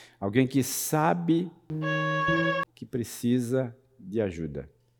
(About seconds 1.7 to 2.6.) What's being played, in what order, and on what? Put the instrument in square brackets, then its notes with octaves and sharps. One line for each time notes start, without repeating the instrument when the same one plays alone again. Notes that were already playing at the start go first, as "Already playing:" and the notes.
Already playing: [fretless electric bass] D#3
[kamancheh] C#5
[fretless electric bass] E3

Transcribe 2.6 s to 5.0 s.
que precisa de ajuda,